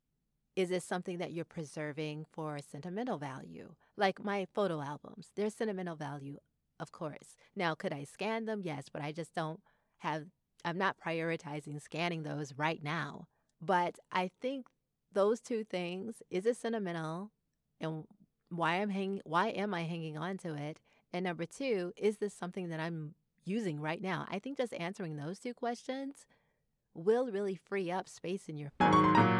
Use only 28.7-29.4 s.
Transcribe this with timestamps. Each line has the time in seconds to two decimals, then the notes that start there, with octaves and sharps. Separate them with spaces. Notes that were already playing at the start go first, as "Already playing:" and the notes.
28.80 G#2 D#3 F#3 G#5
28.93 C#6
29.04 C6
29.15 A#2 F#3 A#5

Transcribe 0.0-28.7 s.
is it something that you're preserving for sentimental value? Like my photo albums, they're sentimental value, of course. Now, could I scan them? Yes, but I just don't have, I'm not prioritizing scanning those right now. But I think those two things is it sentimental and why I'm hanging why am I hanging on to it? And number two, is this something that I'm using right now? I think just answering those two questions will really free up space in your